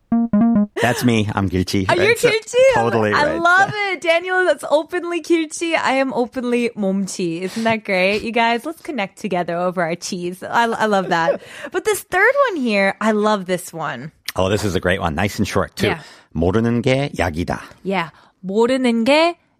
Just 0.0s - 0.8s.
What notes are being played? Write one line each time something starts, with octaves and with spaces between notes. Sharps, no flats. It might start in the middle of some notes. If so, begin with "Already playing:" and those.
A#3
G#3
A#3
G#3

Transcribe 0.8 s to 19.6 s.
That's me. I'm guilty. Are you right? So- cutesy? Totally. I right. love it, Daniel. That's openly cutesy. I am openly momchi. Isn't that great, you guys? Let's connect together over our cheese. I, I love that. but this third one here, I love this one. Oh, this is a great one. Nice and short too. Yeah. 모르는 게 약이다. Yeah. 모르는 게